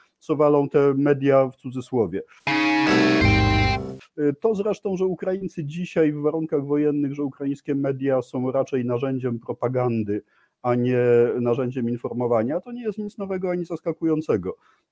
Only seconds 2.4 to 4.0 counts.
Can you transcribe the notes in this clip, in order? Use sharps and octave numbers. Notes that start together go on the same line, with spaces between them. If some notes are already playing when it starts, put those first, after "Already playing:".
C#3 C#4 D#4
C2 B2 A3 C#5 E5
A1 E2 G#2 C5 G5